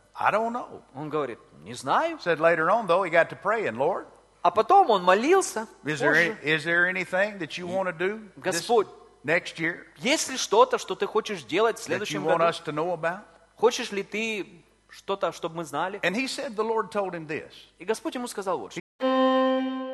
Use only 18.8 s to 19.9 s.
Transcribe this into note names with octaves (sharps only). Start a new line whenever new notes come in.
C4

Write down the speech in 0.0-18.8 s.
I don't know. Он говорит, не знаю. Said later on, though, he got to praying, Lord, А потом он молился. is there, позже. is there anything that you want to do this Господь, next year Есть ли что-то, что ты хочешь делать в that you следующем want году? us to know about? Хочешь ли ты что-то, чтобы мы знали? And he said, The Lord told him this. И Господь ему сказал вот что.